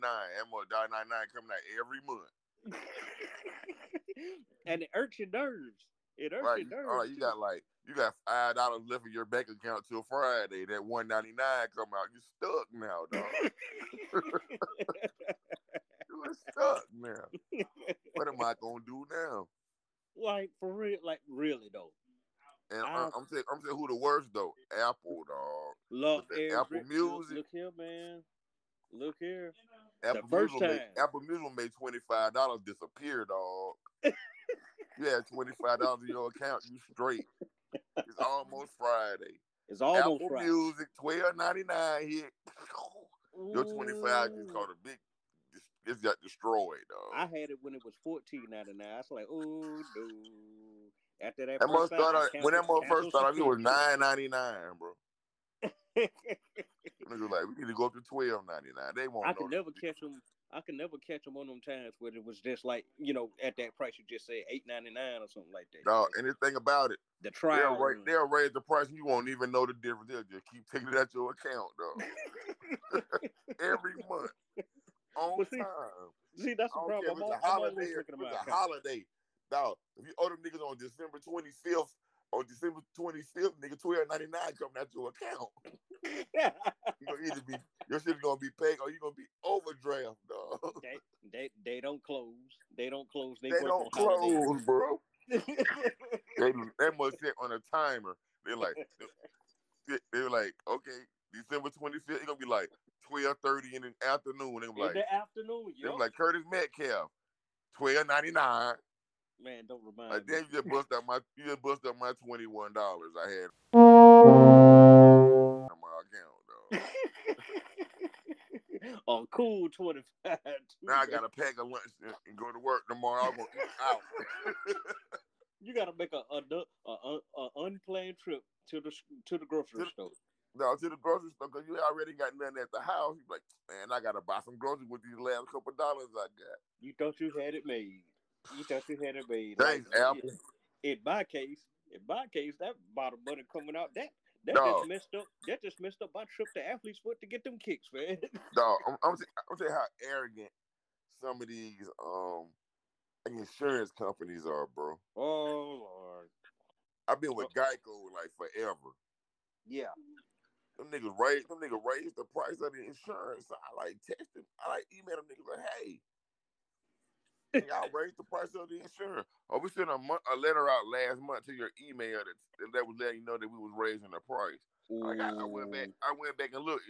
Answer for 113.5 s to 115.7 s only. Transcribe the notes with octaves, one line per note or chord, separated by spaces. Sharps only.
A#3
C3